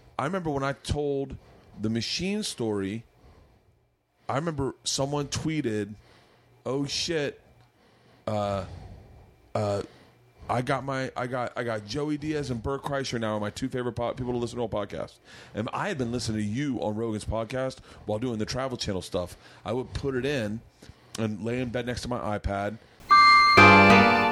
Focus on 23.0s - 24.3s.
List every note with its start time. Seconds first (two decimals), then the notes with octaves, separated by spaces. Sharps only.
23.11 D6 G6 C7
23.57 G2 F4 G#4 C5 D5 A5 D7
23.90 A#3 B3